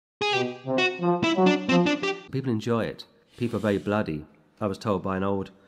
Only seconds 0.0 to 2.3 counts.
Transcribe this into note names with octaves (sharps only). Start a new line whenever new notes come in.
G#4
B2 G4
C3
F#4
F3
E4
F#3
D4
F3 C4
D4
G4